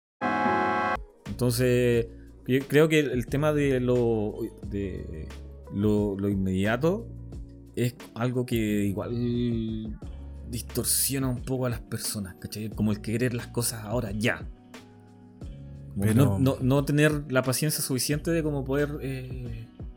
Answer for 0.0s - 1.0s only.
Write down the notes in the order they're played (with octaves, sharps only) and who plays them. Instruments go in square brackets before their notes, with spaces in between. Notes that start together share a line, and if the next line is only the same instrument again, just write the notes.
[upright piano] E2 G#2 [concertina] C#4 F#4 C5 E5 G#5
[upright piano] F#2 A2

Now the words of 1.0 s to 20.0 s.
Entonces, yo creo que el tema de lo, de lo, lo inmediato es algo que igual distorsiona un poco a las personas, ¿cachai? Como el querer las cosas ahora, ya. Pero- no, no- no tener la paciencia suficiente de como poder eh,